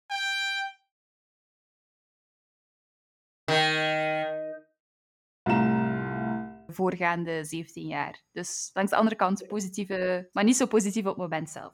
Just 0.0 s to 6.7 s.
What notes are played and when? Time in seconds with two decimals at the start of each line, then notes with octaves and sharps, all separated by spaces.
0.11 G5
3.48 D#3
5.46 C2 A2 F4 A#5 E7